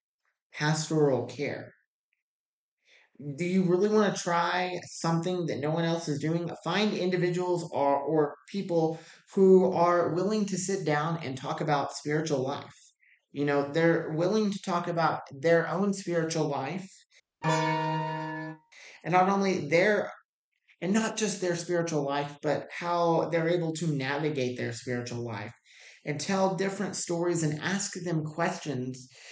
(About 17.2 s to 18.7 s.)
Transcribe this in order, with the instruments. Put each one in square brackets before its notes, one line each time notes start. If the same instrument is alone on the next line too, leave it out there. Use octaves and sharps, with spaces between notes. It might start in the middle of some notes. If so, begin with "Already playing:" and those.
[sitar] D#3 B4 [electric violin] A#5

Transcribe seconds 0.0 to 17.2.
pastoral care. Do you really want to try something that no one else is doing? Find individuals or, or people who are willing to sit down and talk about spiritual life. You know, they're willing to talk about their own spiritual life